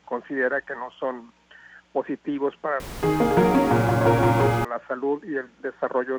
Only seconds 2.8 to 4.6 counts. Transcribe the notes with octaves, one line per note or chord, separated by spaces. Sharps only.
D#3 G#4
A#3
G#4
F#3 A#4
C#4
A#2
A#2
C#5
A#2 A#4
A#2
A#2 G#4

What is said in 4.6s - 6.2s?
la salud y el desarrollo